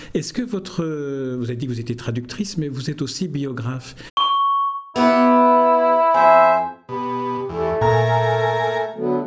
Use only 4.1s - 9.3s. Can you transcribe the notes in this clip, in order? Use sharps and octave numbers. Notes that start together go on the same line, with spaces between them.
C#6
B3 E4 G4 B4
F2 C5 E5 G#5
B2 G4
E2 A3
A#2 A4 A#4 G#5 A#5 F6
D3 F#3 A3 B3